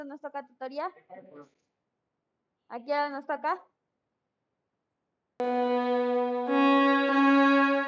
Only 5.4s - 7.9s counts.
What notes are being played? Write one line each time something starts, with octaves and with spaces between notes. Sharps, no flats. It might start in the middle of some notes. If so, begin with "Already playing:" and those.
Already playing: B3
C#4
C#4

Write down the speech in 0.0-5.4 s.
nos toca tutoría? ¿Aquí ahora nos toca?